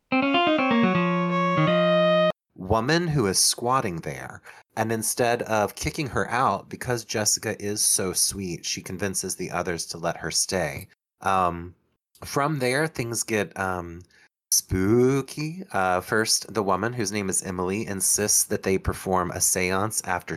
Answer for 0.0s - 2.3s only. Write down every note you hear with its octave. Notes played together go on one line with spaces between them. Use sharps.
C4
C#4 F5
F4
D#4
C4 C#5
A#3
F#3
F3
C#5
D#3
F3 D#5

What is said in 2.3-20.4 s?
woman who is squatting there. And instead of kicking her out, because Jessica is so sweet, she convinces the others to let her stay. Um, from there, things get um, spooky. Uh, first, the woman, whose name is Emily, insists that they perform a seance after